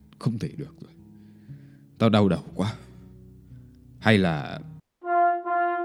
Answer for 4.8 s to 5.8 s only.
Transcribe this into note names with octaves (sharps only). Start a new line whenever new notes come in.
F4
F4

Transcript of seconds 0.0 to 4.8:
không thể được rồi. Tao đau đầu quá. Hay là